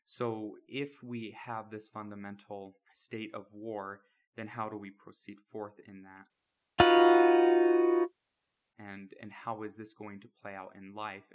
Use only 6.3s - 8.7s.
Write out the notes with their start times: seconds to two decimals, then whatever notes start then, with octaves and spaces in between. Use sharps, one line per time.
6.80 D#4 F4 F#4 B4 F#5